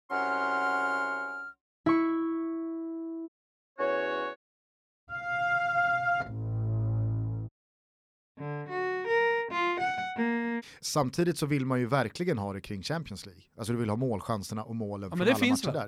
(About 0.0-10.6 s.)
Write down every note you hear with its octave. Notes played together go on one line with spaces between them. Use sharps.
C2 F#3 C#4 F#5 C6 F6
E4 C#6
E2 C#4 F#4 C#5
F5
A1
D3
F#4
A#4
F4
F#5
A#3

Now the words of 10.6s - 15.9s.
Samtidigt så vill man ju verkligen ha det kring Champions League. Alltså du vill ha målchanserna och målen ja, från alla finns matcher väl.